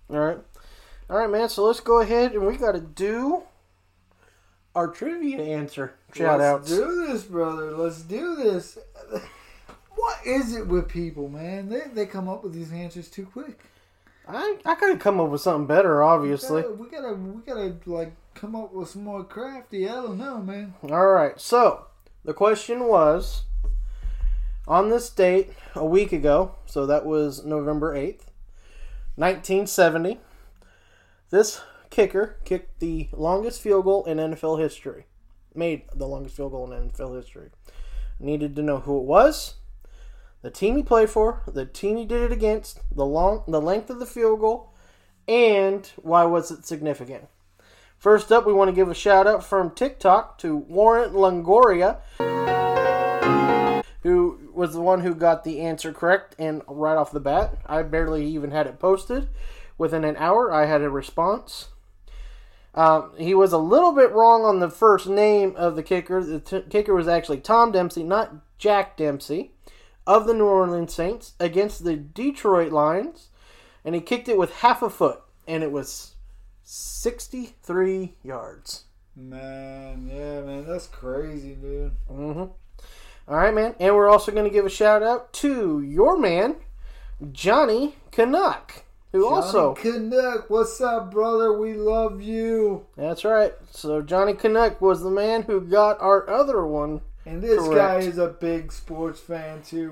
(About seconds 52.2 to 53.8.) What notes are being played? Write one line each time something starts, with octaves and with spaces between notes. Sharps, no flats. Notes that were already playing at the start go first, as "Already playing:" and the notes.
Already playing: C3 F3 C4 A#4 C#5 A#5
F#4 A#4
C5
F#4 A#4
C#3 G#3 C4 F4 G#4
F#4 A#4
G#5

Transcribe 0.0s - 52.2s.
All right. All right, man. So let's go ahead and we got to do our trivia answer. Shout outs. Let's do this, brother. Let's do this. What is it with people, man? They they come up with these answers too quick. I, I could have come up with something better, obviously. We gotta, we gotta we gotta like come up with some more crafty. I don't know, man. All right. So the question was on this date a week ago, so that was November 8th, 1970, this kicker kicked the longest field goal in NFL history. Made the longest field goal in NFL history. Needed to know who it was, the team he played for, the team he did it against, the long the length of the field goal, and why was it significant. First up, we want to give a shout out from TikTok to Warren Longoria,